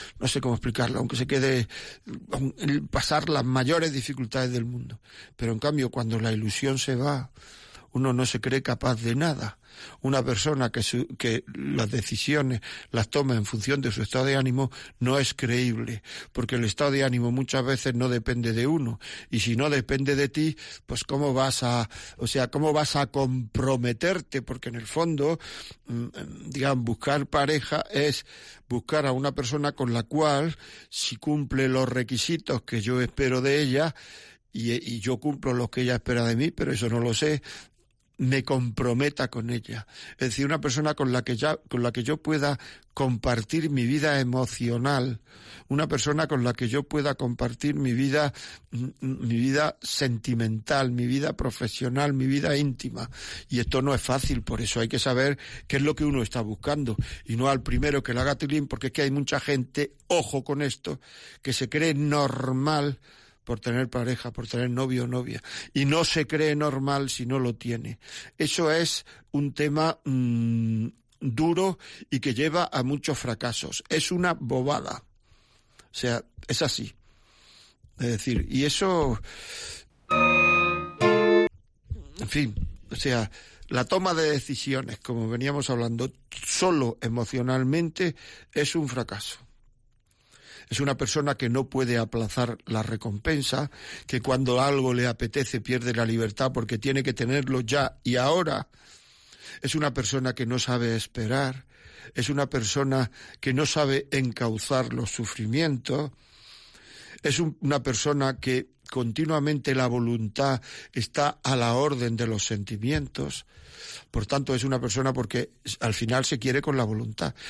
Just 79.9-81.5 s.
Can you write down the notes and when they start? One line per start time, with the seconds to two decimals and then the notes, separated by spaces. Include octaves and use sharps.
80.11 D#2 F3 D4 D#6
81.01 G#3 F4 A4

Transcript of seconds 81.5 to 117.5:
en fin, o sea, la toma de decisiones, como veníamos hablando, solo emocionalmente es un fracaso es una persona que no puede aplazar la recompensa, que cuando algo le apetece pierde la libertad porque tiene que tenerlo ya y ahora. Es una persona que no sabe esperar, es una persona que no sabe encauzar los sufrimientos, es una persona que continuamente la voluntad está a la orden de los sentimientos. Por tanto, es una persona porque al final se quiere con la voluntad.